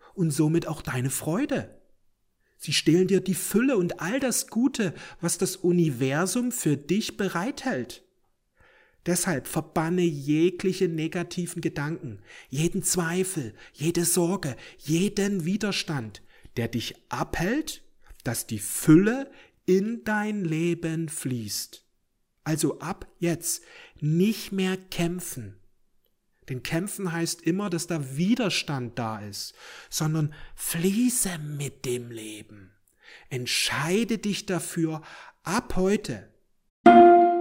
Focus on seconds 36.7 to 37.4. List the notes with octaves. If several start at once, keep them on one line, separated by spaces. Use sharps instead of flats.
F4